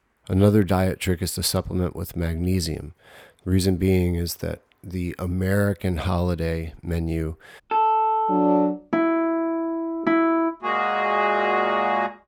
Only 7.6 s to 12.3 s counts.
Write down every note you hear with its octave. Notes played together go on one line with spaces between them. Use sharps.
A4
F#3 D4
E4
E4
A#2 G#3 A#3 F#4 G#4